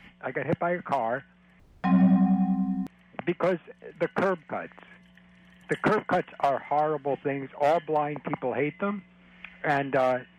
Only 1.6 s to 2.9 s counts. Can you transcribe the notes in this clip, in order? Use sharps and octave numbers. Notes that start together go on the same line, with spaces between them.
F#3 G3 C4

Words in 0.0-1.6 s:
I got hit by a car